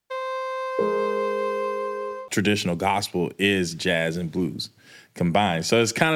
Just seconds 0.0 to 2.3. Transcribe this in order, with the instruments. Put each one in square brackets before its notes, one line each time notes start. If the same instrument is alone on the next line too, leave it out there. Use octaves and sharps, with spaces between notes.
[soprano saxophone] C5
[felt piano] G#3 A#4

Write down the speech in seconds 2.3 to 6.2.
traditional gospel is jazz and blues combined. So it's kind